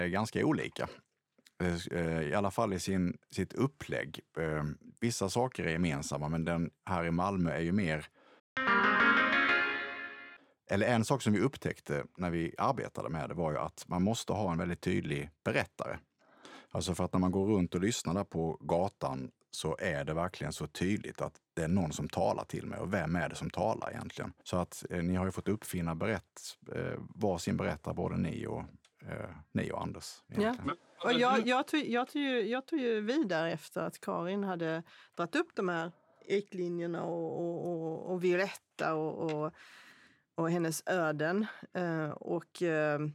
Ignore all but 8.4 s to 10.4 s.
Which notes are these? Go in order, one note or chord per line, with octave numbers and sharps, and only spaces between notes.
C4
G3 A#3
G#3 C4
A#3 C#4
C4 D#4
C#4 F4
F4 G#4